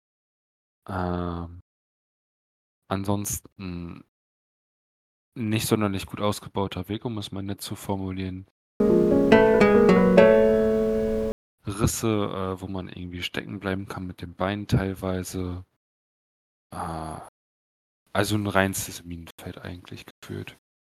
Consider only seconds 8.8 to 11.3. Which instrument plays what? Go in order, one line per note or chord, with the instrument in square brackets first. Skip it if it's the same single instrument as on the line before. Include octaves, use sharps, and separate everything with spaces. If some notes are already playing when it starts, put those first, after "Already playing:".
Already playing: [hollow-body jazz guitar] G#3 [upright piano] A#3 C#4
[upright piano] F3
C#4
[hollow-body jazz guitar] A3 [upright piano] B4
[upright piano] B4
[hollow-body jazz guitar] G#3
[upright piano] A#3
[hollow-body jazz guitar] F#3
[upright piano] B4
[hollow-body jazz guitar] A3 [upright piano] C#5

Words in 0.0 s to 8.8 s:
Ähm ansonsten nicht sonderlich gut ausgebauter Weg, um es mal nett zu formulieren.